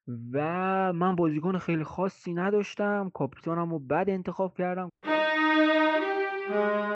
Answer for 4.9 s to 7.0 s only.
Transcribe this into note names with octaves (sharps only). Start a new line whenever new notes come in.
D#4
G4
G#3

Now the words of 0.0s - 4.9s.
و من بازیکن خیلی خاصی نداشتم. کاپیتانم رو بد انتخاب کردم.